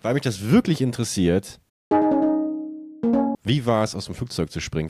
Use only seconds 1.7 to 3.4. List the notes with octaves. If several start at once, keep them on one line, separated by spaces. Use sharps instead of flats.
D#4 G#4
D#4
C#4
D#4
A#3
C#4